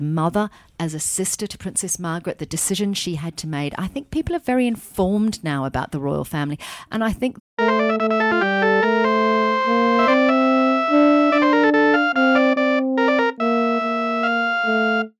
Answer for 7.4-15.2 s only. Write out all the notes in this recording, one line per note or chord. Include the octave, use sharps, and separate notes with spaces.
A3 A#4
C5
D5
E5
A3 E5
E5
A4
F4
G3 G4
A4
A3 A#4
C5
A#3
E5
C4 D5
E5
D4
D4 D5
C5
A#4
A4
A4
F5
C4 F5
D5
C4 D5
A#4
D5
A#4
A#3 E5
A#3
F5
A3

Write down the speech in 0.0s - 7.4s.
mother as a sister to Princess Margaret the decision she had to make. I think people are very informed now about the royal family and I think